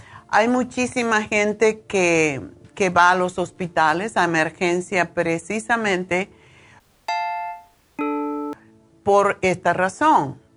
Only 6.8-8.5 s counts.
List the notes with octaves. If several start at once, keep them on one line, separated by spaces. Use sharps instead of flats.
F5 A5
D4 A4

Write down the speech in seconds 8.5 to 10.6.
por esta razón.